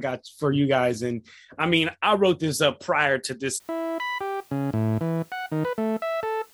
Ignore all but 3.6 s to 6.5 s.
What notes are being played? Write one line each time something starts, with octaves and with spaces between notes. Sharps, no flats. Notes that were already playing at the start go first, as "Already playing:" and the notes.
E4
B5
G4
C#3
A2
E3
F#5
D#3
B4
A3
E5
A4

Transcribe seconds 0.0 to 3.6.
got for you guys. And I mean, I wrote this up prior to this